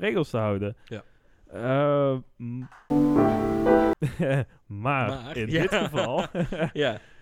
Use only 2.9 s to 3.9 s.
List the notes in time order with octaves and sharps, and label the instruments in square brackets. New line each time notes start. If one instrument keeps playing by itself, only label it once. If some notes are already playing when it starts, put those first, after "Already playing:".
Already playing: [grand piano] D3 B3 D4
A2 A3 E4 G4
A3 E4 G4 B4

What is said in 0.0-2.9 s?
regels te houden. Ja. Eh,